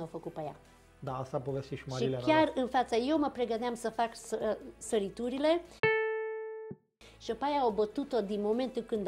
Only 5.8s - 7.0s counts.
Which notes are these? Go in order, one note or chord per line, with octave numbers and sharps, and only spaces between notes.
A4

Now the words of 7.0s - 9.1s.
și pe aia au bătut-o din momentul când